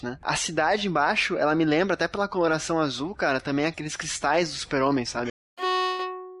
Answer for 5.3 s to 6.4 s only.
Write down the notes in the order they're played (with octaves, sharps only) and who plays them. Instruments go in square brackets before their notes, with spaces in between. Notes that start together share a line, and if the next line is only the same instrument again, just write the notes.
[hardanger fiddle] F#4